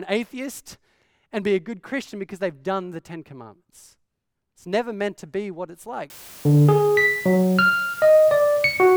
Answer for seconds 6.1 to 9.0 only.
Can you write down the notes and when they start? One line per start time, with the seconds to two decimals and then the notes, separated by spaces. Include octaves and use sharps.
6.45 D3
6.69 G#4
6.97 B6
7.26 F#3
7.59 F6
8.02 D#5
8.31 D5
8.64 C#7
8.80 F#4